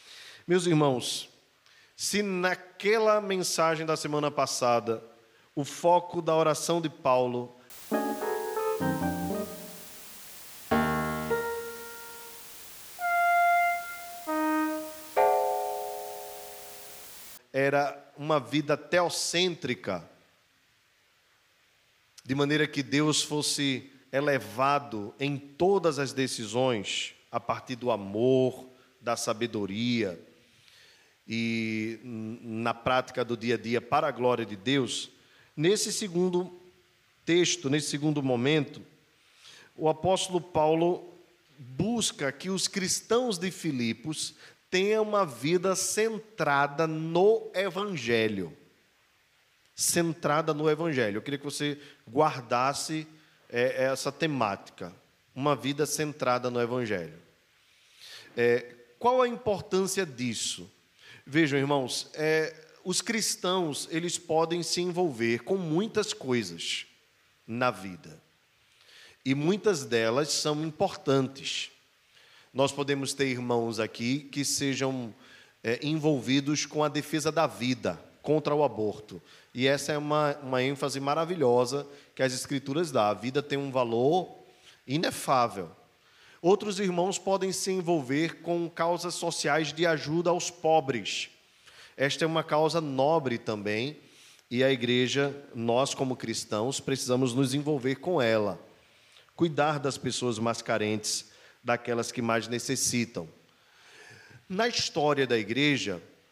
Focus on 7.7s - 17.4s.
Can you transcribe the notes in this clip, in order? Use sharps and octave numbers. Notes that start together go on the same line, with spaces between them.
A3 C#4 D4 F#4 D#5 G#5
F#4 G#4 A4 B4 G#5 A#5
A4 C5 D#6
F#2 D#3 C4 G5 A#5 G6
F2 D4 G5
G3 A3 D#5
D#2
A#4
F5
D#4
G#4 C5 D5 E5 F#5 A5